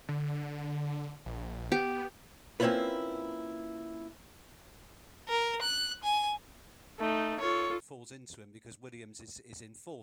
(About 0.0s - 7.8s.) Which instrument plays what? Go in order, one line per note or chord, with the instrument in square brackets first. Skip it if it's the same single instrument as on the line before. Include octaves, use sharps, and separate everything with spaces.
[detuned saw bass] D3
A#1
[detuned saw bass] B3 [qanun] G4
[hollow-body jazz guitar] A#3 C4 C#4 E4 F4 B4
[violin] A#4
F#6
G#5
[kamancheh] A3 [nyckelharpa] D#4
[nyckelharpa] F4 A4 [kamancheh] C#5